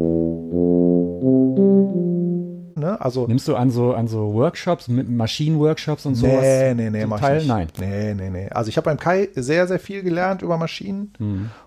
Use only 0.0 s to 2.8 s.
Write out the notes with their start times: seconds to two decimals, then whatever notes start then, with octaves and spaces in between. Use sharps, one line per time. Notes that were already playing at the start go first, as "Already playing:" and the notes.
Already playing: E2
0.52 F2
1.22 C3
1.57 G3
1.92 F3